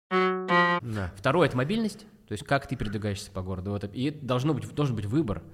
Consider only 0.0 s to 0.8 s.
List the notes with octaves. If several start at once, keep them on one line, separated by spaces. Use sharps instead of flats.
F#3
F3